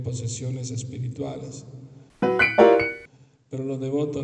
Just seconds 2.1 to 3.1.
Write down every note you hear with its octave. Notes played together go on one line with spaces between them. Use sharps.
F#3 B4
F#6 B6 C#7 D7
E4 F4 G4 A#4 C#5 D5
C#7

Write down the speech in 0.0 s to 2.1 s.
posesiones espirituales.